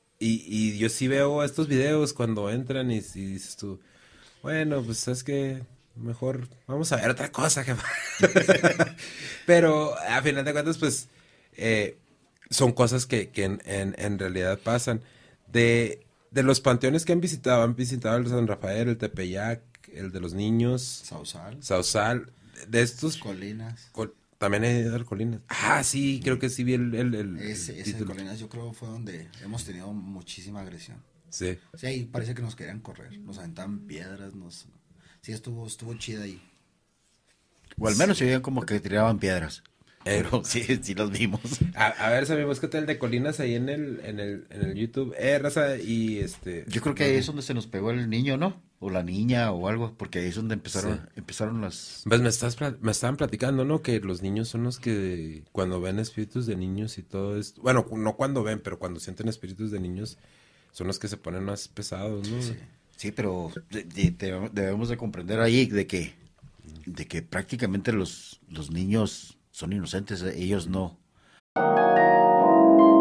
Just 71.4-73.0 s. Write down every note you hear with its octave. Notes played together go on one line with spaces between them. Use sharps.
D#3 F#3 A#3 F#5
G#5
A#5
C#3 E3 G#3
C6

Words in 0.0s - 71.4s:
y, y yo sí veo estos videos cuando entran y, y dices tú, bueno, pues es que mejor vamos a ver otra cosa. Pero a final de cuentas, pues eh, son cosas que, que en, en, realidad pasan. De, de los panteones que han visitado, han visitado el San Rafael, el Tepeyac, el de los niños. Sausal. Sausal. De estos. Colinas. también he ido al Colinas. Ah, sí, creo que sí vi el. el, el ese, ese Colinas yo creo fue donde hemos tenido muchísima agresión. Sí. Sí, ahí parece que nos querían correr. Nos aventaban piedras, nos. Sí, estuvo, estuvo chida ahí. O al menos se veían como que tiraban piedras. Pero sí, sí los vimos. A, ver, ver, qué tal de Colinas ahí en el, en el, en el YouTube. Eh, raza, y este... Yo creo que ahí es donde se nos pegó el niño, ¿no? O la niña o algo, porque ahí es donde empezaron, empezaron las... Pues me, estás, me estaban platicando, ¿no? Que los niños son los que cuando ven espíritus de niños y todo esto... Bueno, no cuando ven, pero cuando sienten espíritus de niños son los que se ponen más pesados, ¿no? Sí, pero debemos de comprender ahí de que, de que prácticamente los, los niños son inocentes, ellos no,